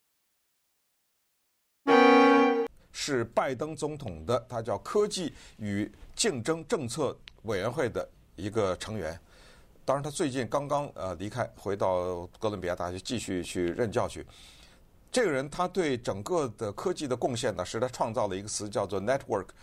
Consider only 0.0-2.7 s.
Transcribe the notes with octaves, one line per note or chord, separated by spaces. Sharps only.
B3 C#4 A#4 G5